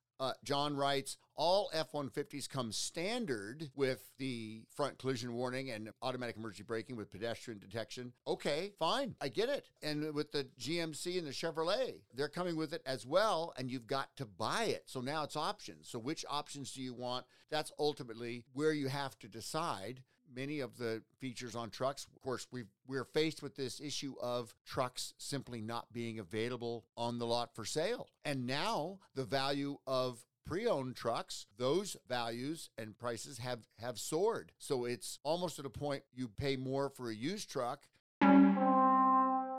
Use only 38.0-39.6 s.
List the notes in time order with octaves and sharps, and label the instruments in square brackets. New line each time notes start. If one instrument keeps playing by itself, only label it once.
[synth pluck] G3 C#4
[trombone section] C4